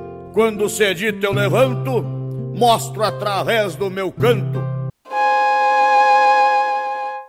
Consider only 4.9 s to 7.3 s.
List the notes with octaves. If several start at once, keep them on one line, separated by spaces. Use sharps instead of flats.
C5 G#5